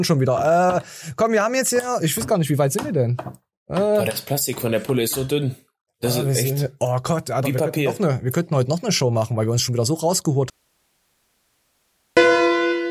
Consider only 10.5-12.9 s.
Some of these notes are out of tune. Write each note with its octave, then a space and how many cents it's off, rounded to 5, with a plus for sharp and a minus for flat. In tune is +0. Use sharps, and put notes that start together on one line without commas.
F4 -35 B4 +0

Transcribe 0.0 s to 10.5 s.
schon wieder. Äh, komm, wir haben jetzt hier, ich weiß gar nicht, wie weit sind wir denn? Äh, Aber das Plastik von der Pulle ist so dünn. Das ah, wir ist echt. sind- oh Gott, Alter, wir, könnten Papier. noch eine, wir könnten heute noch eine Show machen, weil wir uns schon wieder so rausgehurt